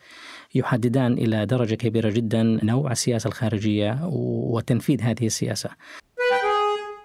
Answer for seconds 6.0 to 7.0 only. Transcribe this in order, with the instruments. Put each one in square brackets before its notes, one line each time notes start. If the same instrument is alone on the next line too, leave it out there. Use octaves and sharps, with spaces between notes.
[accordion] B4
G5
G#4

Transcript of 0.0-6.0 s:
يحددان إلى درجة كبيرة جدا نوع السياسة الخارجية وتنفيذ هذه السياسة.